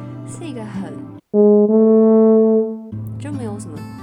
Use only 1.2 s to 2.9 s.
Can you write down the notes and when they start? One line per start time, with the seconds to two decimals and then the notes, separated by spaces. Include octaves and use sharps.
1.33 G#3
1.69 A3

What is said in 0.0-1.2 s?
是一个很